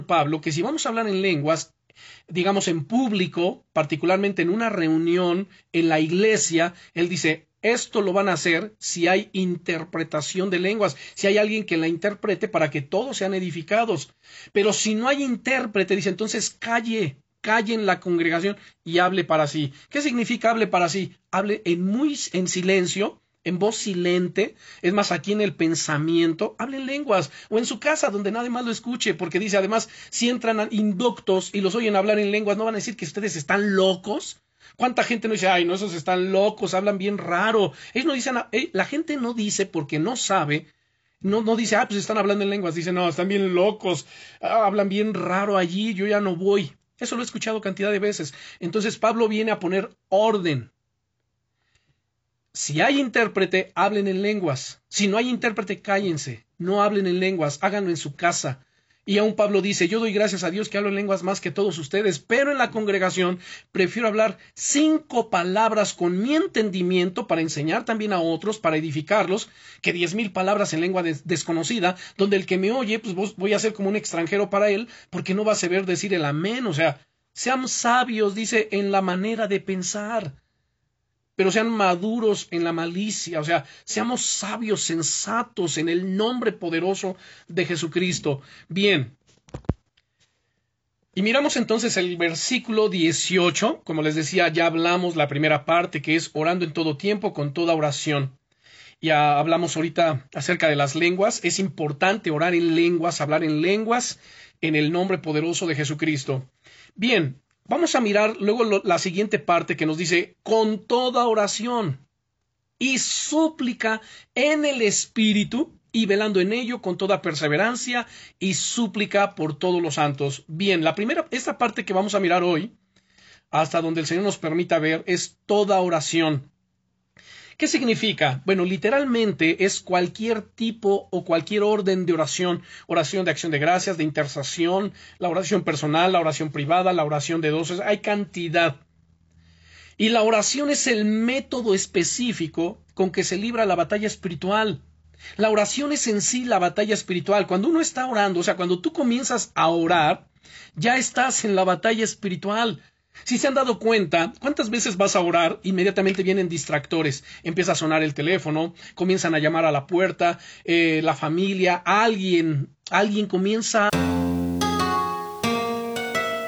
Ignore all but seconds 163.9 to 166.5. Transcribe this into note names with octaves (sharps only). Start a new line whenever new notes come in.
F2
G#4
F#4
A#3
F#5
E5